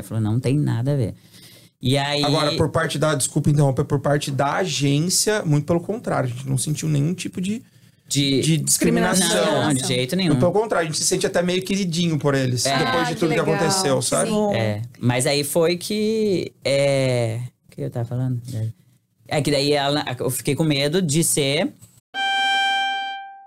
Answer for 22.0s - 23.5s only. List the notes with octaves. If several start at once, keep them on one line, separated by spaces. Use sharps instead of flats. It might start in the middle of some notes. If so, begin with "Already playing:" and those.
G5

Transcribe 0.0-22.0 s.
Ela falou, não tem nada a ver. E aí. Agora, por parte da. Desculpa interromper, por parte da agência, muito pelo contrário. A gente não sentiu nenhum tipo de, de, de discriminação. Não, de jeito nenhum. Muito pelo contrário, a gente se sente até meio queridinho por eles. É. Depois Ah, de que tudo que, legal. aconteceu, sabe? Sim. É, mas aí foi que. É. O que eu tava falando? É que daí ela, eu fiquei com medo de ser,